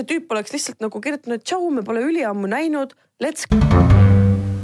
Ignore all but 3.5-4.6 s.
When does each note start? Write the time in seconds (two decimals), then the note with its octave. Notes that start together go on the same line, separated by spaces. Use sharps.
3.52 A3
3.61 D3
3.71 F2
3.80 B2
3.90 G2